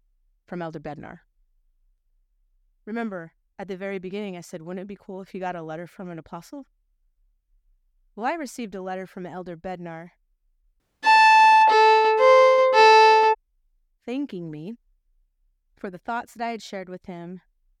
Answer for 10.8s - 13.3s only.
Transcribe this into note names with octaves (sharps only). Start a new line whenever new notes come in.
A5
A4
C5
A4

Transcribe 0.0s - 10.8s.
from Elder Bednar. Remember, at the very beginning, I said, wouldn't it be cool if you got a letter from an apostle? Well, I received a letter from Elder Bednar